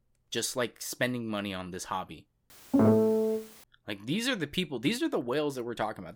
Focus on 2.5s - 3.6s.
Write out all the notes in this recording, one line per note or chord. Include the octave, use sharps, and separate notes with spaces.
C#4
A2
A3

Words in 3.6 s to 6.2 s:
Like these are the people, these are the whales that we're talking about.